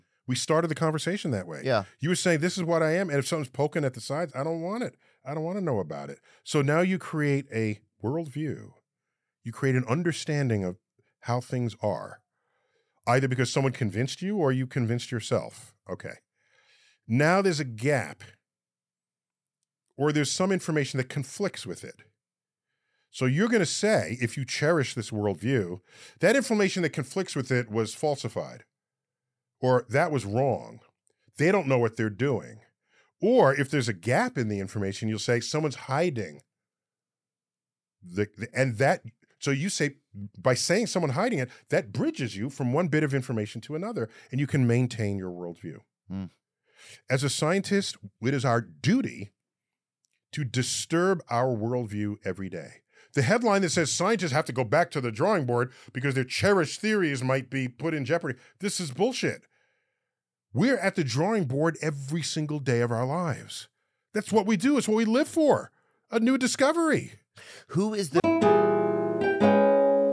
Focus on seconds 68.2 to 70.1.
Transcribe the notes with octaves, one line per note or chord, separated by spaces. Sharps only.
E4
A#2 E3 G3 G#4
G4 G5
G#3 C#4 B4 C#5 F5 G5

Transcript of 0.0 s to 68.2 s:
We started the conversation that way. Hmm. Yeah. You were saying this is what I am, and if something's poking at the sides, I don't want it. I don't want to know about it. So now you create a worldview. You create an understanding of how things are, either because someone convinced you or you convinced yourself. Okay. Now there's a gap, or there's some information that conflicts with it. So you're going to say, if you cherish this worldview, that information that conflicts with it was falsified, or that was wrong. They don't know what they're doing. Or if there's a gap in the information, you'll say someone's hiding. The, and that so you say by saying someone hiding it, that bridges you from one bit of information to another, and you can maintain your worldview. Hmm. As a scientist, it is our duty to disturb our worldview every day. The headline that says scientists have to go back to the drawing board because their cherished theories might be put in jeopardy. This is bullshit. We're at the drawing board every single day of our lives. That's what we do. It's what we live for. A new discovery. Who is the?